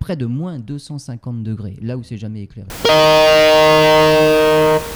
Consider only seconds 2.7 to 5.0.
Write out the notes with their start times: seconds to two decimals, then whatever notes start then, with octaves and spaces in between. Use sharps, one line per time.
2.85 A#4 D#5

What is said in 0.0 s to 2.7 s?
Près de moins 250 degrés, là où c'est jamais éclairé.